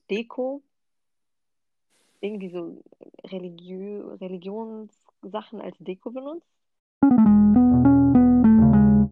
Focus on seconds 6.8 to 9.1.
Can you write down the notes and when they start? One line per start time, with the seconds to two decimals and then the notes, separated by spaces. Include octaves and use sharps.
7.03 C#4
7.11 B3
7.18 A3
7.26 E1 G#3
7.56 B3
7.71 E2 B2
7.85 C#4
8.14 E1 B3
8.44 A3
8.58 D#2 C#3
8.73 G#3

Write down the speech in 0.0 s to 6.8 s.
Deko, irgendwie so Religiö Religionssachen als Deko benutzt.